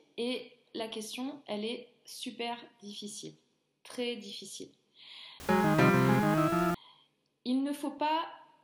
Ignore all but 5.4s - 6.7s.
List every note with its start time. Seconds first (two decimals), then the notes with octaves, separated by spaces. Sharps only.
5.49 F#3 G#3
5.64 D#3
5.78 C3 F3 G3
5.94 C3
6.09 G#3
6.23 D#3
6.38 E4
6.52 F3